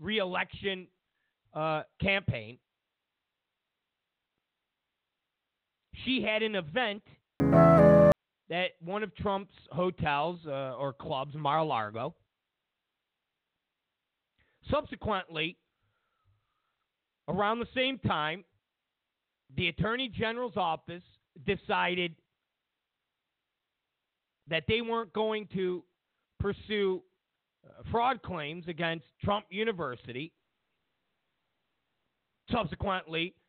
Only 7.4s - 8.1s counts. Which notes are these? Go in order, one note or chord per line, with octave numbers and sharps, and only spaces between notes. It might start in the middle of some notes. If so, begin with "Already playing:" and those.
Already playing: E2 C#3 G#3 B3
E2 E5
G#3 D5